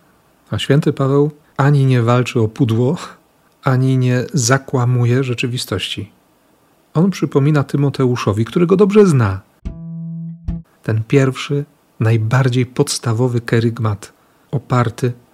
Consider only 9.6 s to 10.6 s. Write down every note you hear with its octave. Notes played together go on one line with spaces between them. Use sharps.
E3
E3